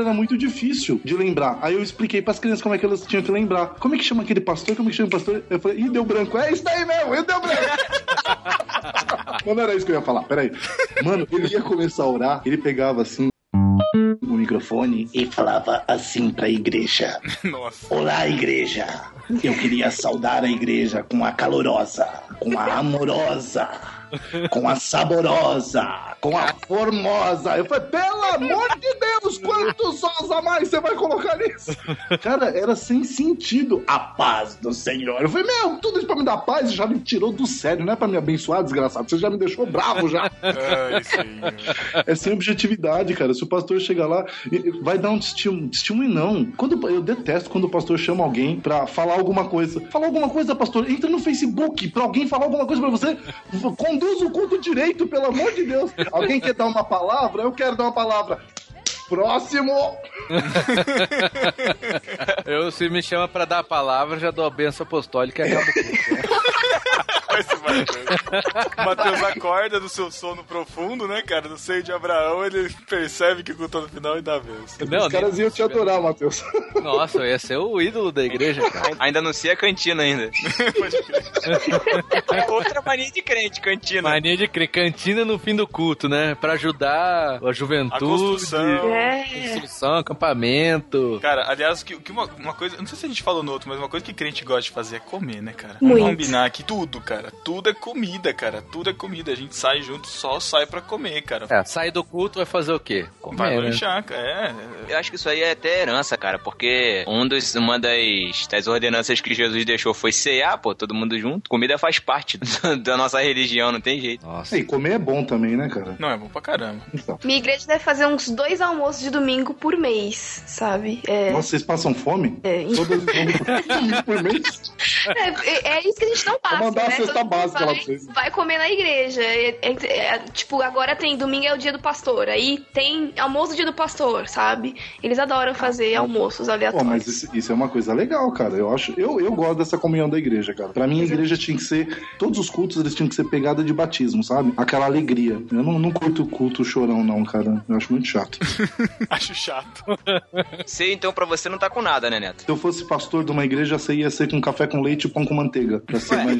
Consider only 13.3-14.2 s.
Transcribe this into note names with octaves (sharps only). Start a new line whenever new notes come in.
G2
D#5
A3